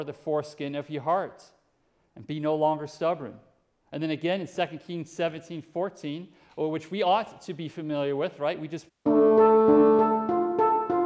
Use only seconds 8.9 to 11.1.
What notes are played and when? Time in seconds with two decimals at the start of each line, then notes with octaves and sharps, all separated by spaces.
9.06 A3 D4
9.38 A4
9.68 D4
9.99 A4
10.29 F4
10.59 A4
10.90 F4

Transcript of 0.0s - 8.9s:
the foreskin of your heart, and be no longer stubborn." And then again in 2 Kings 17, 14, or which we ought to be familiar with, right? We just